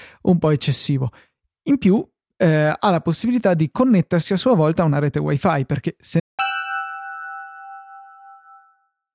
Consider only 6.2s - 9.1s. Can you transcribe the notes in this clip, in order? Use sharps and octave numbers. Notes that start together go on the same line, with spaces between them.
G5 E6 F#6